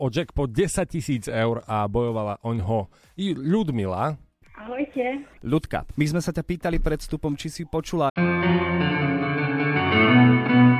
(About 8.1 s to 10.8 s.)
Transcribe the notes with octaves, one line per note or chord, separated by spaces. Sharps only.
F2 F3
F#3
F2 F3
D3
D3
C#3
D3
D3
C#3
D3
F#2 F#3
A2 A3
B2 B3
C#4
B2 B3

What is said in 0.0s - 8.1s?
o jackpot 10 tisíc eur a bojovala oňho i Ľudmila. Ahojte. Ľudka, my sme sa ťa pýtali pred vstupom, či si počula,